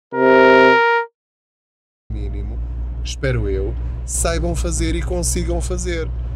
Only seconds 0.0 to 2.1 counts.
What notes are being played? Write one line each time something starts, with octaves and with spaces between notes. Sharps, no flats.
C3 A#4